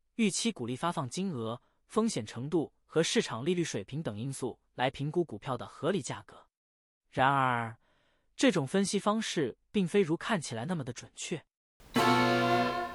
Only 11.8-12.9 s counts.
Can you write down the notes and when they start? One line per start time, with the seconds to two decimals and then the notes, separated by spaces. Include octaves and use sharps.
11.96 B2 F4 A4 B4 C#5 A5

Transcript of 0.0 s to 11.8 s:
预期股利发放金额、风险程度和市场利率水平等因素来评估股票的合理价格。然而，这种分析方式并非如看起来那么的准确，